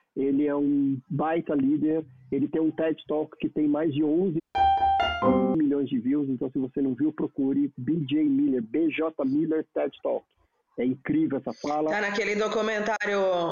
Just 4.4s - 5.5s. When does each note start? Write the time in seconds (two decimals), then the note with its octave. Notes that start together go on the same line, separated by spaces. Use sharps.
4.55 G5
4.77 G5
5.00 F5
5.22 B2 G3 C4 C6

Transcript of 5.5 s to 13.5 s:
milhões de views, então se você não viu, procure BJ Miller, BJ Miller TED Talk. É incrível essa fala. Tá naquele documentário,